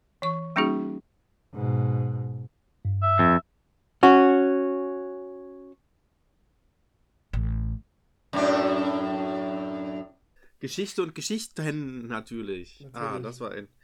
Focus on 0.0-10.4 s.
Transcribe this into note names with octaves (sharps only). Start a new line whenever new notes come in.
E3 C#6
G3 A#3 C#4 D#4 F#4 G#4
G#2 B2
G2
E5
F2
C#4 F#4
A1
F#2 A2 D4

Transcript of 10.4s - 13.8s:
Geschichte und Geschichten natürlich. natürlich. Ah, das war ein,